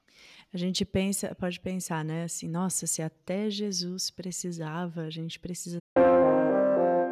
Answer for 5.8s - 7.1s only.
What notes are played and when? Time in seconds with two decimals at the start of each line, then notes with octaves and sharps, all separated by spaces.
5.96 F3 C4
6.23 D#3
6.50 G3
6.77 F3